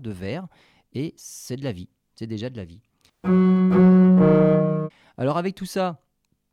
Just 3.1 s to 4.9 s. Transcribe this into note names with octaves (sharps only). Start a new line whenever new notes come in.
F#3
F#3
D#3